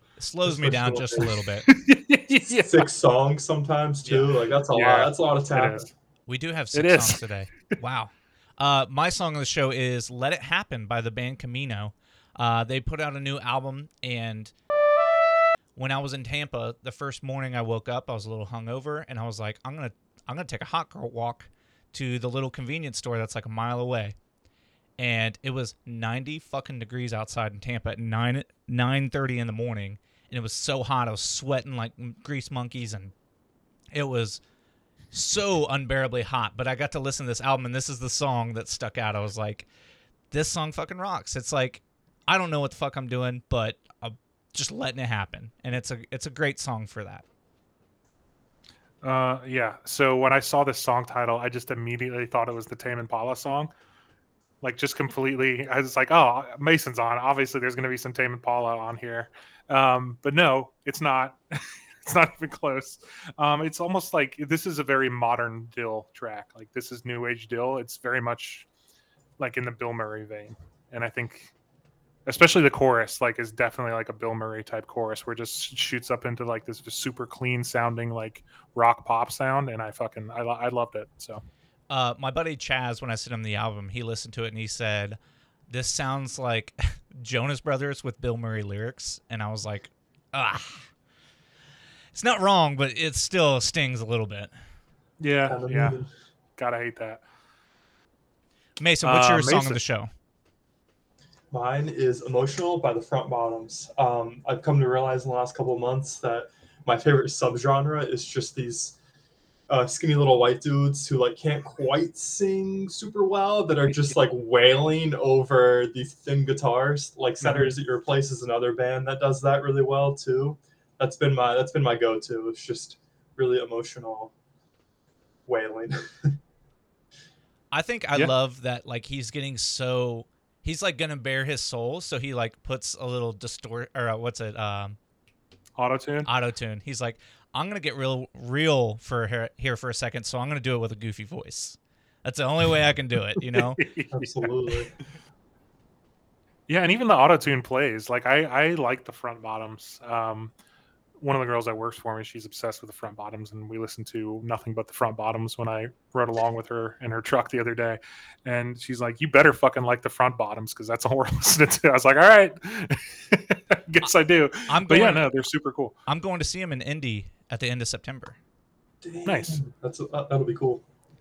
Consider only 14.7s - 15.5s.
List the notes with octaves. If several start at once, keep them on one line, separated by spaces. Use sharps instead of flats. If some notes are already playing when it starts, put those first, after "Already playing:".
Already playing: D5
E5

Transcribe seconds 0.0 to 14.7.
It slows Just me down sure. just a little bit. Yeah, six songs sometimes too. Like that's a Yeah, lot. That's a lot of it time. is. We do have It six is. songs today. Wow. Uh, my song of the show is "Let It Happen" by the band Camino. Uh, they put out a new album, and